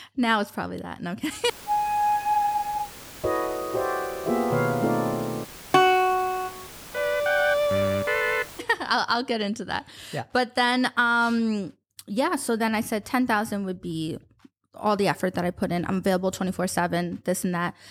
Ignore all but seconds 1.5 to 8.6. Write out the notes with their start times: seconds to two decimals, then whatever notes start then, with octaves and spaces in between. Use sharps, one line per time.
1.66 G#5
3.24 E4 F#4 A4 B4 C#5 D#5
3.74 F#4 G4 C5 D5 E5
4.26 A#3 B3 F4 G4 G#4 E5
4.51 B2 D#3 B4 C#5 F5
4.82 A3 C4 D#4 F4 A4 D5
5.74 F#4
6.94 B4 D5
7.26 F#5 G5
7.71 G2
8.07 A4 B4 C6